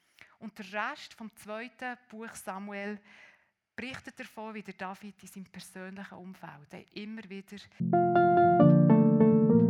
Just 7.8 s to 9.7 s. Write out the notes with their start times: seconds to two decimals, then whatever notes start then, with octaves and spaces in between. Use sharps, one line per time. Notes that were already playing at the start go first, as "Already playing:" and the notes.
Already playing: C3 F3 A3
7.93 F4 F5
8.16 F4 F5
8.37 F4 F5
8.60 D3 F3 A#3 D4 D5
8.90 A3 A4
9.20 A3 A4
9.49 A#2 F3 A3 A#3 A#4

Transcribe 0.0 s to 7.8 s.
Und der Rest vom zweiten Buch Samuel berichtet davon, wie der David in seinem persönlichen Umfeld immer wieder